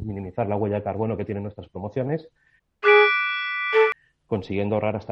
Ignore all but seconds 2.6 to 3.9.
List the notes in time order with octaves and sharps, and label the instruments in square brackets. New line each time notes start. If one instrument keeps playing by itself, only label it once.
[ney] G#4 [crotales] D6 F#6 B6 D7
[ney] A4